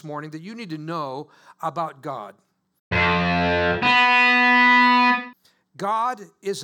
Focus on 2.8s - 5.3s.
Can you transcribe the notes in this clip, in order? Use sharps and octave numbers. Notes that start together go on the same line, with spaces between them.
F2
B3